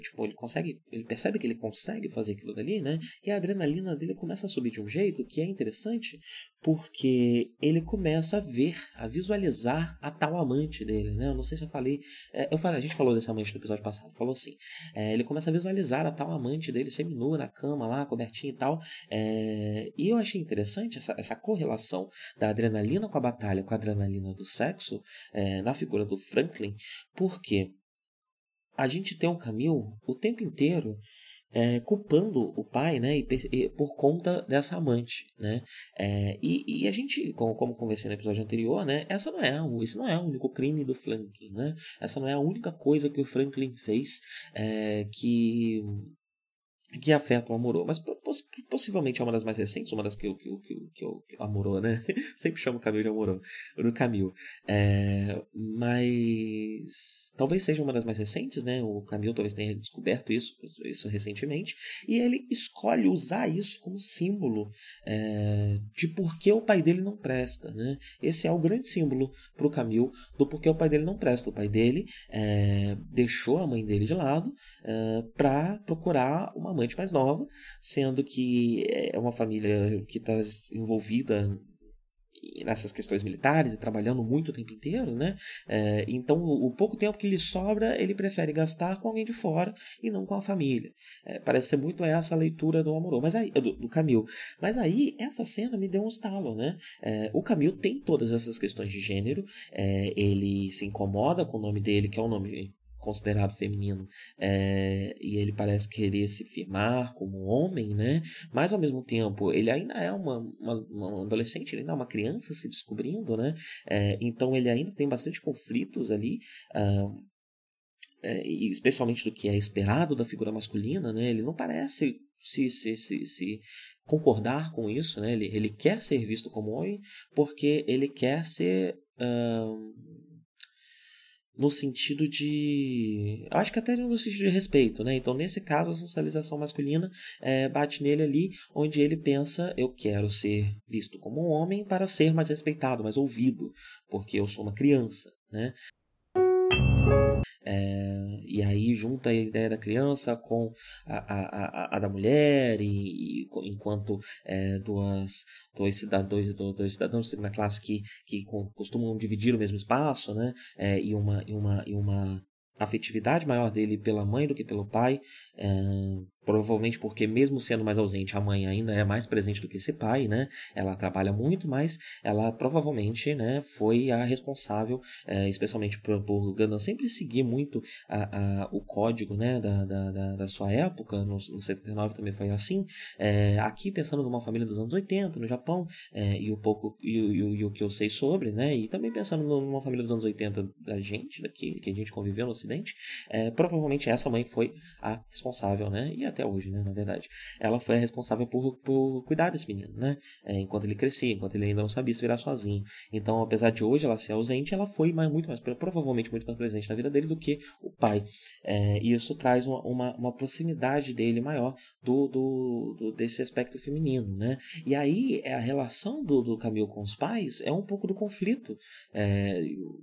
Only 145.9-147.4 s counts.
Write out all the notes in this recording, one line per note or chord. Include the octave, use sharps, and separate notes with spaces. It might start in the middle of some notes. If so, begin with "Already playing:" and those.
F#4
F1 C2 G#2 E7 G7
G#4 C#5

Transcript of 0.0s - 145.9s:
tipo, ele consegue, ele percebe que ele consegue fazer aquilo dali, né, e a adrenalina dele começa a subir de um jeito que é interessante, porque ele começa a ver, a visualizar a tal amante dele, né, eu não sei se eu falei eu falei, a gente falou dessa amante no episódio passado, falou assim. É, ele começa a visualizar a tal amante dele seminua na cama lá, cobertinha e tal. É, e eu achei interessante essa, essa correlação da adrenalina com a batalha, com a adrenalina do sexo, é, na figura do Franklin, porque a gente tem um Camille o tempo inteiro é, culpando o pai, né, e, e, por conta dessa amante, né, é, e, e, a gente, como, como conversei no episódio anterior, né, essa não é, esse não é o único crime do Franklin, né, essa não é a única coisa que o Franklin fez é, que que afeta o Amorô, mas possivelmente é uma das mais recentes, uma das que que que que eu Amorô, né? Sempre chamo o Camil de Amorô, do Camil. É, mas talvez seja uma das mais recentes, né? O Camil talvez tenha descoberto isso, isso recentemente, e ele escolhe usar isso como símbolo é, de por que o pai dele não presta, né? Esse é o grande símbolo para o Camil do porquê o pai dele não presta. O pai dele é, deixou a mãe dele de lado é, para procurar uma amante mais nova, sendo que é uma família que está envolvida nessas questões militares e trabalhando muito o tempo inteiro, né? É, então, o, o, pouco tempo que lhe sobra, ele prefere gastar com alguém de fora e não com a família. É, parece ser muito essa a leitura do Amorô, mas aí, do, do Camil. Mas aí, essa cena me deu um estalo, né? É, o Camil tem todas essas questões de gênero, é, ele se incomoda com o nome dele, que é um nome considerado feminino é, e ele parece querer se firmar como homem, né? Mas ao mesmo tempo ele ainda é uma, uma, uma adolescente, ele ainda é uma criança se descobrindo, né? É, então ele ainda tem bastante conflitos ali. Uh, é, especialmente do que é esperado da figura masculina, né? Ele não parece se, se, se, se concordar com isso, né? Ele, ele quer ser visto como homem porque ele quer ser uh, no sentido de. Acho que até no sentido de respeito, né? Então, nesse caso, a socialização masculina é, bate nele ali, onde ele pensa: eu quero ser visto como um homem para ser mais respeitado, mais ouvido, porque eu sou uma criança. Né?